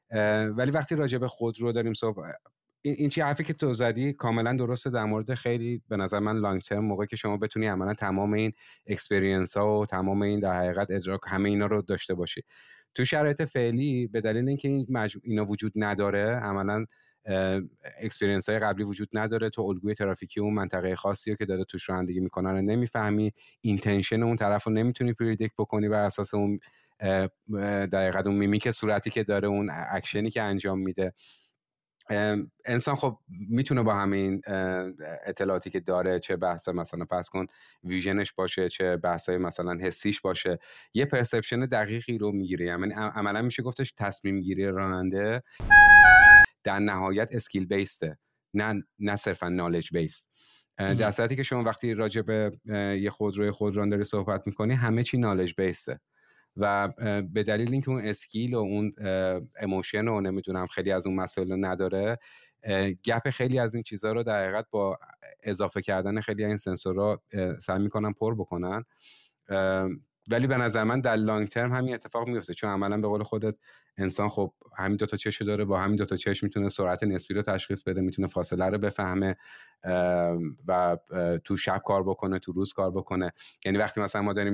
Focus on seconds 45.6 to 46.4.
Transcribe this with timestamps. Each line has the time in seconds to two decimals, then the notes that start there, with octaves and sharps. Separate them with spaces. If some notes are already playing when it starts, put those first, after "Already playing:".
45.71 G#5
45.88 G#5
46.04 F#5
46.22 G#5